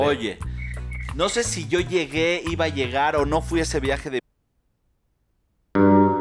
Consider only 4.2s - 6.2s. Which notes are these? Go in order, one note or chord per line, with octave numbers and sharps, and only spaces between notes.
G2 D4 F#4 A#5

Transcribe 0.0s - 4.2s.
Oye, no sé si yo llegué, iba a llegar o no fui a ese viaje de